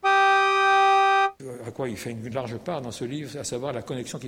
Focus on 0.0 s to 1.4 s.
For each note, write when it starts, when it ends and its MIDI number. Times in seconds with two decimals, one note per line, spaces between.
0.05 1.25 67
0.05 1.25 79
0.05 1.25 87